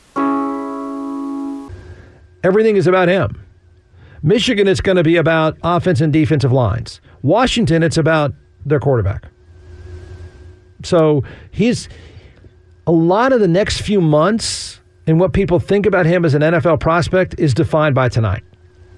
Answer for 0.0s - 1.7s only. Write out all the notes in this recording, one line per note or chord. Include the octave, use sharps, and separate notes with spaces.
C#4 E4 G#4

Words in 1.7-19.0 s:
Everything is about him. Michigan, it's going to be about offense and defensive lines. Washington, it's about their quarterback. So he's a lot of the next few months and what people think about him as an NFL prospect is defined by tonight.